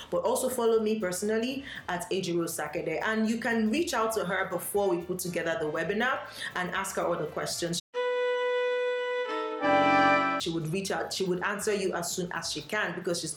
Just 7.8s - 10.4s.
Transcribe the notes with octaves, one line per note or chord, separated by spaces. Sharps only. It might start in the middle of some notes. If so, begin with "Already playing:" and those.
B4
D#4 A4
F#1 C#4 D4 E4 D5 G5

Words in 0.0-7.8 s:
But also follow me personally at Ejiro Osakede. And you can reach out to her before we put together the webinar and ask her all the questions.